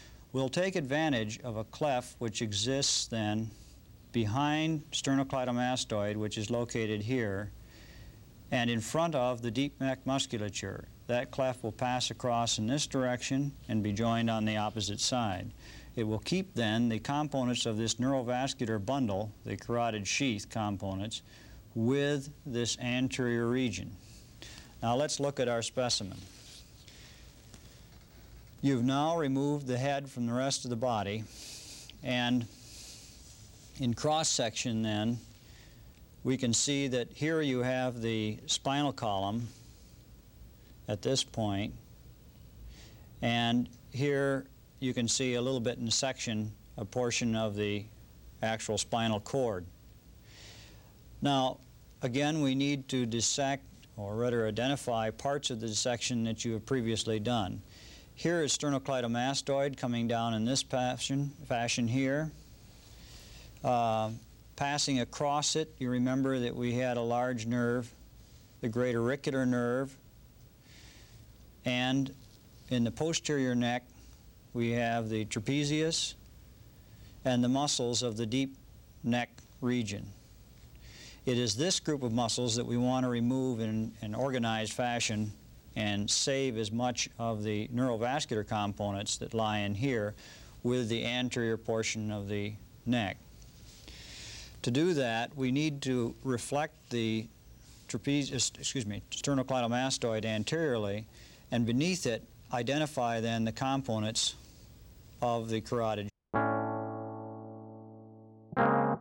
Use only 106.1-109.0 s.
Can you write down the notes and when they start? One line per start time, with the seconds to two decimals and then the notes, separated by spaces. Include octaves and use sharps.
106.34 A2 C#4 D4
108.57 C#3 G#3 A#3 C4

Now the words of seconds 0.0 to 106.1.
We'll take advantage of a cleft which exists then behind sternocleidomastoid, which is located here, and in front of the deep neck musculature. That cleft will pass across in this direction and be joined on the opposite side. It will keep then the components of this neurovascular bundle, the carotid sheath components, with this anterior region. Now let's look at our specimen. You've now removed the head from the rest of the body and in cross section then we can see that here you have the spinal column at this point and here you can see a little bit in section a portion of the actual spinal cord. Now again we need to dissect or rather identify parts of the dissection that you have previously done. Here is sternocleidomastoid coming down in this fashion, fashion here. Uh, passing across it, you remember that we had a large nerve, the great auricular nerve, and in the posterior neck we have the trapezius and the muscles of the deep neck region. It is this group of muscles that we want to remove in an organized fashion and save as much of the neurovascular components that lie in here with the anterior portion of the neck. To do that, we need to reflect the trapezius, excuse me, sternocleidomastoid anteriorly, and beneath it, identify then the components of the carotid